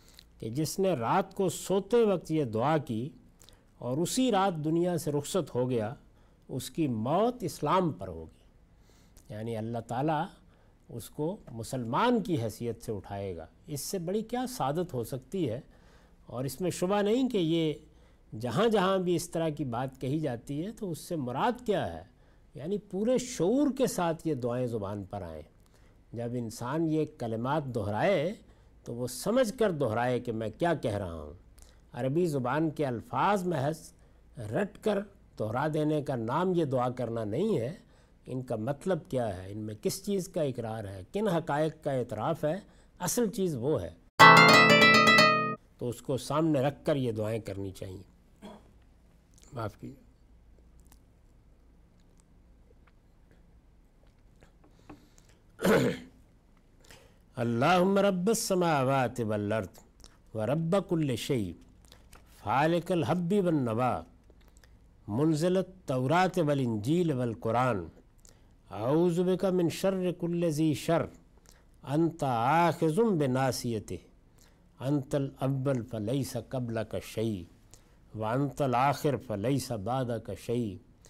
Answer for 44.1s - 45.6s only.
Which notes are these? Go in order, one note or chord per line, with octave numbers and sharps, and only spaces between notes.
C3 E3 A3 E5
F5
D#5 E5
D5
E5
D#5
E5
D#5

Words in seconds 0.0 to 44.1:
کہ جس نے رات کو سوتے وقت یہ دعا کی اور اسی رات دنیا سے رخصت ہو گیا، اس کی موت اسلام پر ہوگی۔ یعنی اللہ تعالیٰ اس کو مسلمان کی حیثیت سے اٹھائے گا۔ اس سے بڑی کیا سعادت ہو سکتی ہے؟ اور اس میں شبہ نہیں کہ یہ جہاں جہاں بھی اس طرح کی بات کہی جاتی ہے، تو اس سے مراد کیا ہے؟ یعنی پورے شعور کے ساتھ یہ دعائیں زبان پر آئیں۔ جب انسان یہ کلمات دہرائے تو وہ سمجھ کر دہرائے کہ میں کیا کہہ رہا ہوں۔ عربی زبان کے الفاظ محض رٹ کر دہرا دینے کا نام یہ دعا کرنا نہیں ہے۔ ان کا مطلب کیا ہے؟ ان میں کس چیز کا اقرار ہے؟ کن حقائق کا اعتراف ہے؟ اصل چیز وہ ہے۔